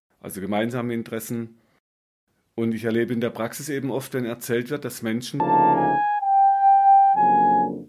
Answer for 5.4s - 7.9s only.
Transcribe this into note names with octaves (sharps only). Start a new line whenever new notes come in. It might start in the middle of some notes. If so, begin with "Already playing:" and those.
Already playing: D2 C#3 F3 A#3 D#4 A5
G#5
G5
F2 C#3 F#3 A#3 D4 G#5